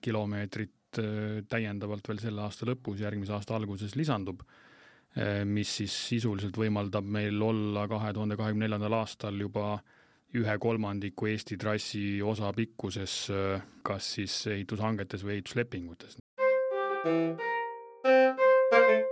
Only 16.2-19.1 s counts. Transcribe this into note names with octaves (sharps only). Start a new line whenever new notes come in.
C5
G4
E3
A#4
C4
C5
A#3 C5
A3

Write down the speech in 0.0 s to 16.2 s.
kilomeetrit täiendavalt veel selle aasta lõpus, järgmise aasta alguses lisandub, mis siis sisuliselt võimaldab meil olla kahe tuhande kahekümne neljandal aastal juba ühe kolmandiku Eesti trassi osa pikkuses kas siis ehitushangetes või ehituslepingutes,